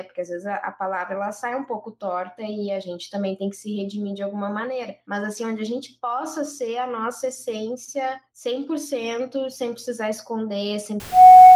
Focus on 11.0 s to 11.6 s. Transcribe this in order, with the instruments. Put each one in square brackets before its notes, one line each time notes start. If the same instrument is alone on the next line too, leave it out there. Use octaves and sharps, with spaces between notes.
[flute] F#5